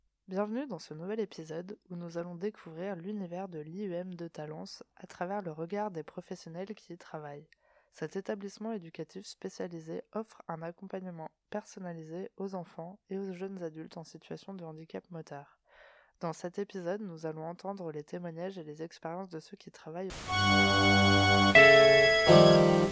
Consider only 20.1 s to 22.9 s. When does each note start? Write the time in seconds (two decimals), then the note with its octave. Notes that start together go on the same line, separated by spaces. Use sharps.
20.28 G2 F#5 C#6
21.55 C#3 A4 E5 G#6
22.27 D#3 F3 G3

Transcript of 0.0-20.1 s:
Bienvenue dans ce nouvel épisode où nous allons découvrir l'univers de l'IUM de Talence à travers le regard des professionnels qui y travaillent. Cet établissement éducatif spécialisé offre un accompagnement personnalisé aux enfants et aux jeunes adultes en situation de handicap moteur. Dans cet épisode, nous allons entendre les témoignages et les expériences de ceux qui travaillent